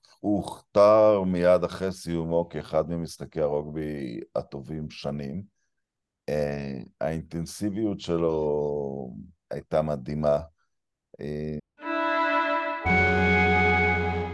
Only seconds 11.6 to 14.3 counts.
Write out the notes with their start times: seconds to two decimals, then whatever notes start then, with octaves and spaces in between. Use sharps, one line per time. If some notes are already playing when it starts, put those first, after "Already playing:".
11.81 D4 E4
12.86 F2 F#3 G#4 F#5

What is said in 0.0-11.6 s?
הוכתר מיד אחרי סיומו כאחד ממשחקי הרוגבי הטובים שנים. האינטנסיביות שלו הייתה מדהימה.